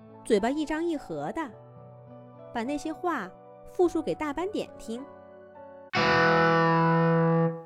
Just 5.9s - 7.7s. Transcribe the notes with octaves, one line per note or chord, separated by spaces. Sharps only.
E3 F#4